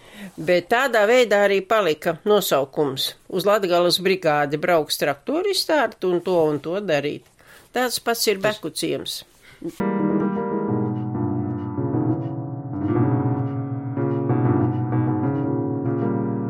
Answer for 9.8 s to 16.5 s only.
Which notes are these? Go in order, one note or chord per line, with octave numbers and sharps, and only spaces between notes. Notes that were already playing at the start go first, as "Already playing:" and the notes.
Already playing: E3 G3 G#3 A#3
D#3 G3
E3 G#3
G3 A#3
G3 A#3
E3 G#3
G#2 B2
G2 A#2
A#2 C#3
B2 D#3
C#3 E3
G2
G#2
A#2
B2
A#2 C#3
A#2 C#3
G#2 B2
G2 A#2
G#2 B2
G#2 B2
G#2 B2
C#3
D#3
A#2 C#3
A#2 C#3
G3 A#3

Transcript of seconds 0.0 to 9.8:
Bet tādā veidā arī palika nosaukums. Uz Latgales brigādi brauks traktoristārti un to un to darīt. Tāds pats ir Beku ciems.